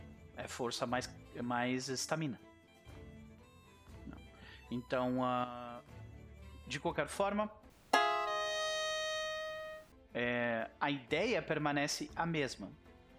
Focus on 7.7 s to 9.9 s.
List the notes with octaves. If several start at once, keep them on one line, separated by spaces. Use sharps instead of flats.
F4 G#4 E5
D#5